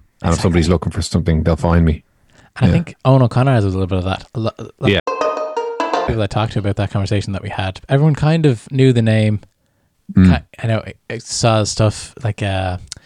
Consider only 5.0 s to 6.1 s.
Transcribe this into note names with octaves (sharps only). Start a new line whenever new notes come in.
C5
D#5
D#5
A#4
E4
F3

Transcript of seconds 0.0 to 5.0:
And if somebody's looking for something, they'll find me. And I think Owen O'Connor has a little bit of that. A lot, a lot of Yeah.